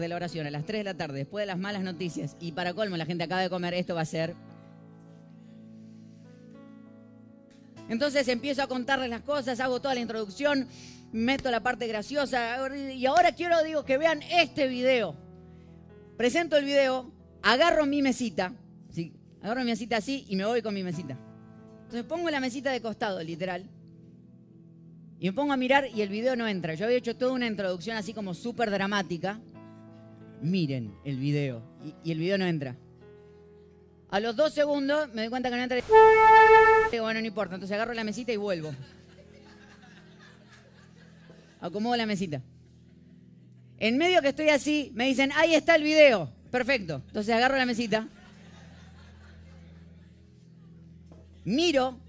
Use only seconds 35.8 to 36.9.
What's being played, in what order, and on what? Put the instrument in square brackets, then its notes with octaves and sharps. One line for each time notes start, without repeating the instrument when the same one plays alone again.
[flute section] A4